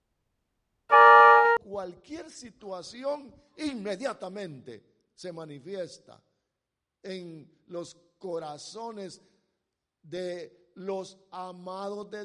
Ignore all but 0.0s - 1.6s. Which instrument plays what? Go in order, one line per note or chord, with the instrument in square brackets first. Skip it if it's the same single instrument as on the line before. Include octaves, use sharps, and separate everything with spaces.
[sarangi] A#4 [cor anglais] D5 [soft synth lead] G#5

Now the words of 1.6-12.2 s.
cualquier situación inmediatamente se manifiesta en los corazones de los amados de